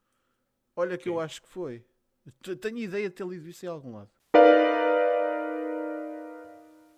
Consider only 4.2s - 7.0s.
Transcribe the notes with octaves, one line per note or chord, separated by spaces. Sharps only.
D#4 A#4 B4 D5 F5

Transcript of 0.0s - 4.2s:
Olha que eu acho que foi. Tenho ideia de ter lido isso em algum lado.